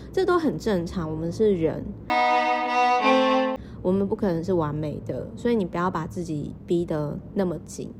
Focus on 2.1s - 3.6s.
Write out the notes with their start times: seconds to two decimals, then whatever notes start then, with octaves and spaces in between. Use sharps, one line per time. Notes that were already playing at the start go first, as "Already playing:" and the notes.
Already playing: B3 D#4
2.66 B3
3.01 A3 C4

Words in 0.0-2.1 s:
这都很正常。我们是人，